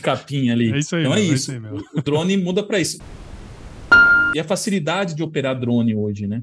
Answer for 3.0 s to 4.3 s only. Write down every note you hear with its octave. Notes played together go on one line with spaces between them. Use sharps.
F6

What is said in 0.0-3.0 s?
capinha ali. É isso aí, então, é isso. É isso o, o drone muda para isso.